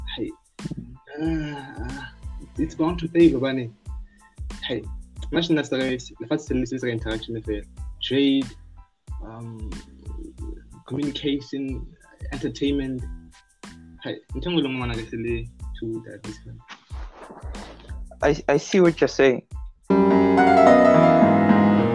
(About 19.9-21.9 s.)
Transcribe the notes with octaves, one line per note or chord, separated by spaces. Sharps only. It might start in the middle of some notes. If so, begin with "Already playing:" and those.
Already playing: F#2 G3
F#2
F#2 F#5
F5
E5
B3 D#5
E5
E3
F5
G#2
G#2
A#2